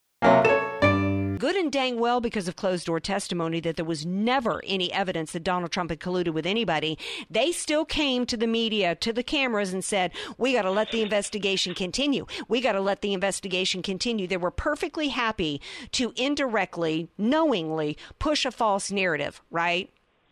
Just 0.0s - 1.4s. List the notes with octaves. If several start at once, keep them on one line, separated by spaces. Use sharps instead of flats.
C3 F#3 A#3 E5 F5 G#5
A4 C#5 E7
G2 D5 D7